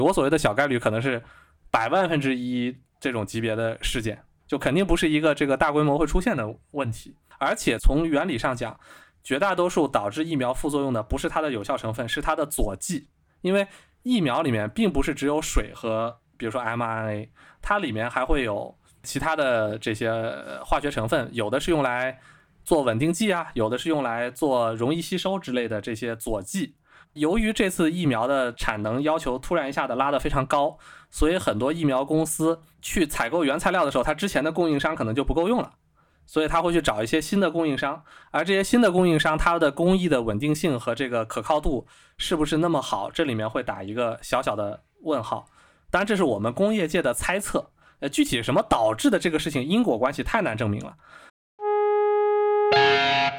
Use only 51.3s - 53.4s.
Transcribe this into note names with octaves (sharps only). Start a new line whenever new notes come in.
G#4
F5 G#5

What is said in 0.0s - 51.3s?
我所谓的小概率可能是百万分之一这种级别的事件，就肯定不是一个这个大规模会出现的问题。而且从原理上讲。绝大多数导致疫苗副作用的不是它的有效成分，是它的佐剂。因为 疫苗里面并不是只有水和，比如说 mRNA，它里面还会有其他的这些化学成分，有的是用来做稳定剂啊，有的是用来做容易吸收之类的这些佐剂。由于这次疫苗的产能要求突然一下子拉得非常高，所以很多疫苗公司去采购原材料的时候，它之前的供应商可能就不够用了。所以他会去找一些新的供应商，而这些新的供应商，它的工艺的稳定性和这个可靠度是不是那么好？这里面会打一个小小的问号。当然，这是我们工业界的猜测。呃，具体什么导致的这个事情因果关系太难证明了。